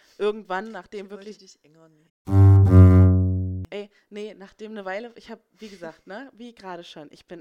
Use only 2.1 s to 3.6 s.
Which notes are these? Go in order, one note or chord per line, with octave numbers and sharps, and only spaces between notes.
G2
F#2